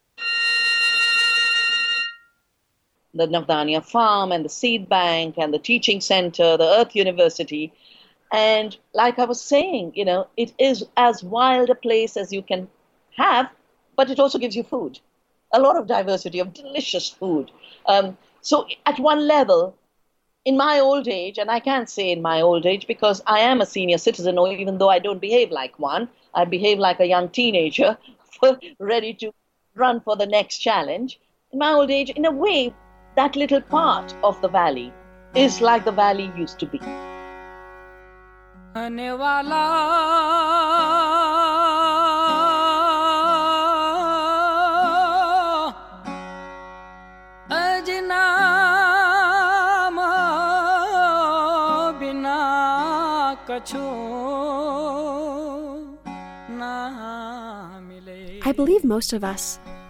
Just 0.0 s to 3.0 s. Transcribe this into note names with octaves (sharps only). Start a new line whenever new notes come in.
F6 A#6